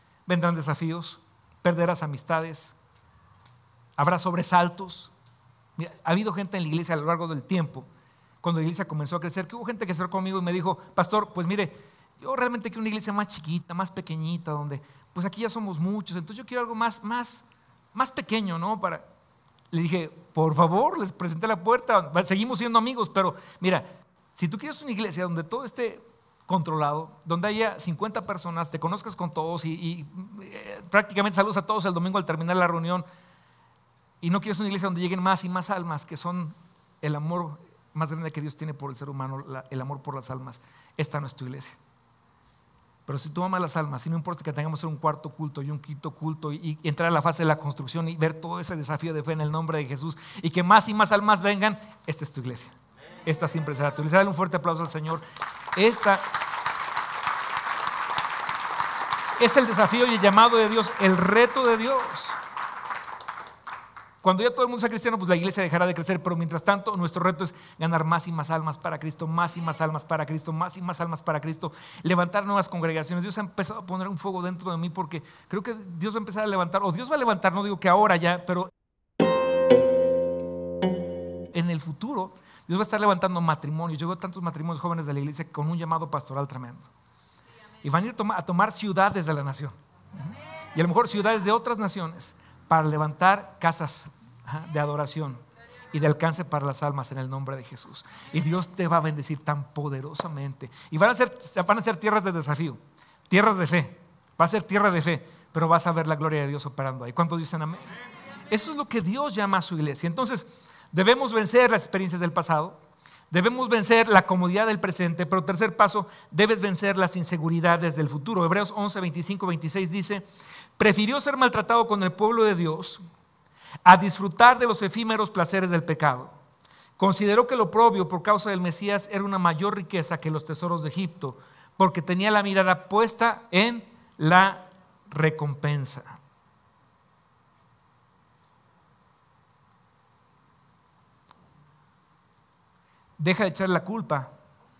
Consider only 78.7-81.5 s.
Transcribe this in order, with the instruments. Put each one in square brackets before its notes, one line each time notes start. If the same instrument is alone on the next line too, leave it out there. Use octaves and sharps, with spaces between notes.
[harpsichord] A1 [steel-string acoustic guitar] F2 C5 A#5
[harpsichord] B2 B4
F#3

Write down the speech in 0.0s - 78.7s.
vendrán desafíos, perderás amistades, habrá sobresaltos, ha habido gente en la iglesia a lo largo del tiempo, cuando la iglesia comenzó a crecer, que hubo gente que se conmigo y me dijo, pastor, pues mire, yo realmente quiero una iglesia más chiquita, más pequeñita, donde pues aquí ya somos muchos, entonces yo quiero algo más, más, más pequeño, ¿no? Para... Le dije, por favor, les presenté la puerta, seguimos siendo amigos, pero mira, si tú quieres una iglesia donde todo esté controlado, donde haya 50 personas, te conozcas con todos y, eh, prácticamente saludos a todos el domingo al terminar la reunión, y no quieres una iglesia donde lleguen más y más almas, que son el amor más grande que Dios tiene por el ser humano, el amor por las almas. Esta no es tu iglesia. Pero si tú amas las almas, y no importa que tengamos un cuarto culto y un quinto culto y, entrar a la fase de la construcción y ver todo ese desafío de fe en el nombre de Jesús y que más y más almas vengan, esta es tu iglesia. Esta siempre será tu iglesia. Dale un fuerte aplauso al Señor. Esta es el desafío y el llamado de Dios, el reto de Dios. Cuando ya todo el mundo sea cristiano, pues la iglesia dejará de crecer, pero mientras tanto nuestro reto es ganar más y más almas para Cristo, más y más almas para Cristo, más y más almas para Cristo, levantar nuevas congregaciones. Dios ha empezado a poner un fuego dentro de mí porque creo que Dios va a empezar a levantar, o Dios va a levantar, no digo que ahora ya, pero